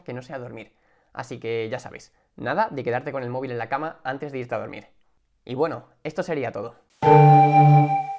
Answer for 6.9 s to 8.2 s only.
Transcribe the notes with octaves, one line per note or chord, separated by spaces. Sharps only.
D3 A4 A#4 G5 A5